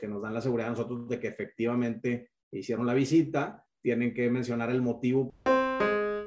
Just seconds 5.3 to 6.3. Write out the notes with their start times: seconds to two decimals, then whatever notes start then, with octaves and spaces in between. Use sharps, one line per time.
5.46 C4
5.80 G#3